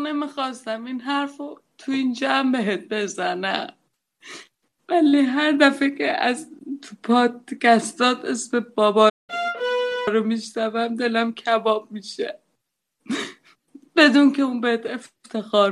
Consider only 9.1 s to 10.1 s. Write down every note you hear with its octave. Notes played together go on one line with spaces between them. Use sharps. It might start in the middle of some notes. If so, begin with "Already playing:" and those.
F5
B4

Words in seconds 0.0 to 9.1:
نمی‌خواستم این حرف رو تو این جمع بهت بزنم. ولی هر دفعه که از تو پادکستات اسم بابا